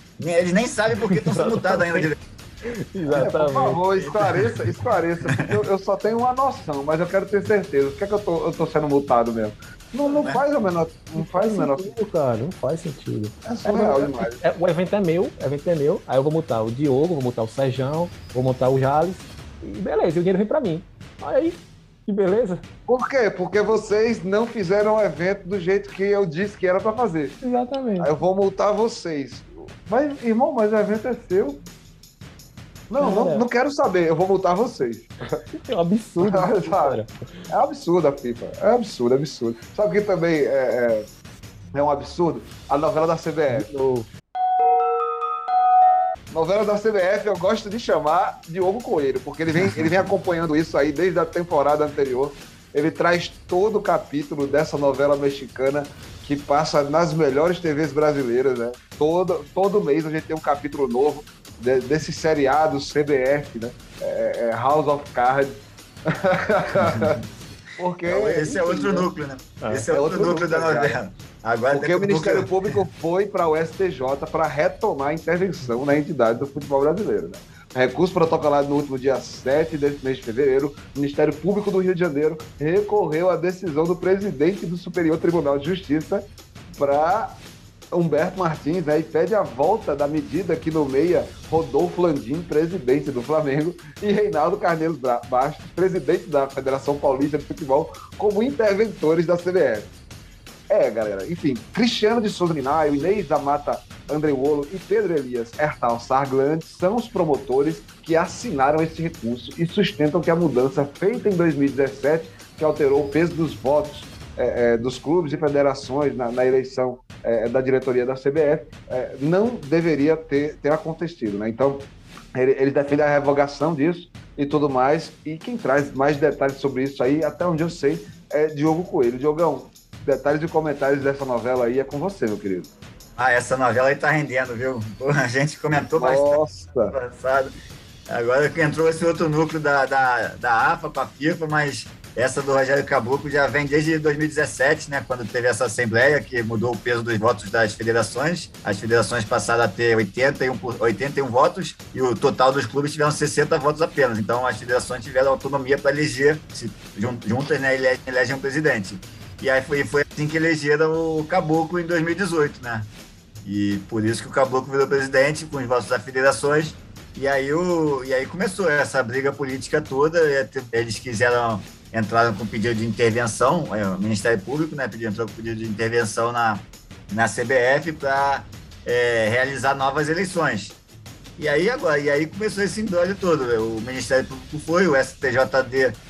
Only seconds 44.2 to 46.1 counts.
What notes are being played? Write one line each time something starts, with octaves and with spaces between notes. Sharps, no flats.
F#5
A#4
E6
D#6
D#6
F#5
E5